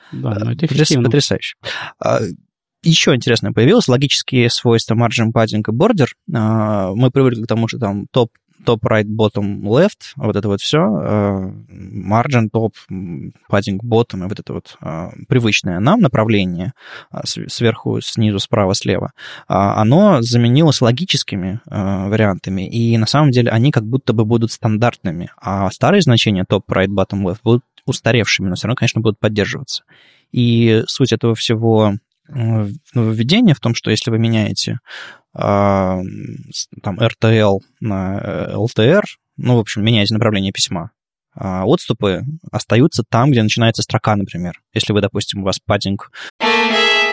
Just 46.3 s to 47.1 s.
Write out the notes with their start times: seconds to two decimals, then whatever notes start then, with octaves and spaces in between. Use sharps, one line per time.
46.41 A3 A#3
46.72 G#4 E5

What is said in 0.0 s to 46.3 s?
Да, ну это эффективно. Потрясающе. А, еще интересное появилось, логические свойства margin padding и border. А, мы привыкли к тому, что там топ top right, bottom left, вот это вот все, margin top, padding bottom, и вот это вот привычное нам направление сверху, снизу, справа, слева, оно заменилось логическими вариантами, и на самом деле они как будто бы будут стандартными, а старые значения top right, bottom left будут устаревшими, но все равно, конечно, будут поддерживаться. И суть этого всего нововведения в том, что если вы меняете там RTL на LTR, ну, в общем, меняете направление письма, а отступы остаются там, где начинается строка, например. Если вы, допустим, у вас паддинг